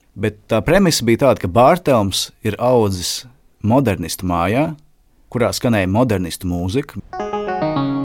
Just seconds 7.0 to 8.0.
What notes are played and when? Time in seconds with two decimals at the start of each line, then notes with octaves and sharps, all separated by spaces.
7.13 F#4
7.19 G#3 G#4
7.33 G#3 G#4
7.47 F#3 F#4
7.62 D#3 D#4
7.76 C#3 C#4